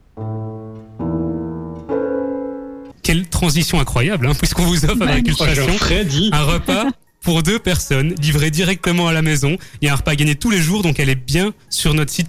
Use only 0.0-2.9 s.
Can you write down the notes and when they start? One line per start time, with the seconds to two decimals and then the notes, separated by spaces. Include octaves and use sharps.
0.17 A2 A3
0.99 E2 D#3 A#3 E4
1.89 C#4 A4 B4 C5